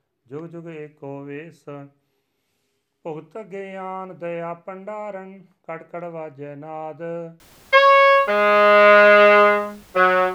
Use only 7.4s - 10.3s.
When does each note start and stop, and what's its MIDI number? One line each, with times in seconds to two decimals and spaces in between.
7.73 8.20 73
8.29 9.78 56
9.96 10.28 54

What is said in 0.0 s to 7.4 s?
ਜੁਗ ਜੁਗ ਏਕੋ ਵੇਸ। ਭੁਗਤ ਗਿਆਨ ਦਇਆ ਪੰਡਾਰਨ ਕੜ ਕੜ ਵਾਜੈ ਨਾਦ।